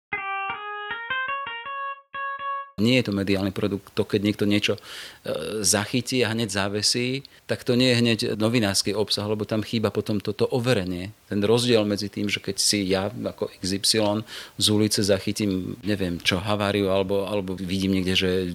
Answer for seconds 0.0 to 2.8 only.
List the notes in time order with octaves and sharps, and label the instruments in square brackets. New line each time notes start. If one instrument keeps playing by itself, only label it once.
[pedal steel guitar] G#4
G4
A#4
G#4
A#4
C5
C#5
A#4
C#5
C#5
C#5